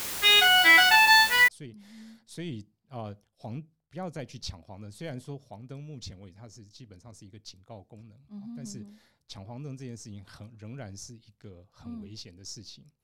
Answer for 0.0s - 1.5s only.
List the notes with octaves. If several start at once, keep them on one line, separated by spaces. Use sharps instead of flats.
G#4
F#5
E4
F#5
A5
A5
B4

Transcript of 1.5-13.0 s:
所以，所以呃黄。不要再去抢黄灯。虽然说黄灯目前为止它是基本上是一个警告功能，但是抢黄灯这件事情很仍然是一个很危险的事情。